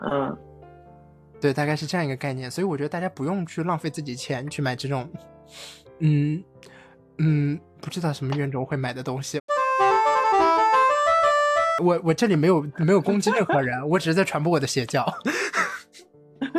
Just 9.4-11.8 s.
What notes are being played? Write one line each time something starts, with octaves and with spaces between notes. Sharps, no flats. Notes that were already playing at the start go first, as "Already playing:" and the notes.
D5
C5
G4
A4
D5
C5
A4
G4
E4
A4
C5
D5
E5
D5
E5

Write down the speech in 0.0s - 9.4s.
嗯，对，大概是这样一个概念，所以我觉得大家不用去浪费自己钱去买这种，嗯嗯，不知道什么冤种会买的东西。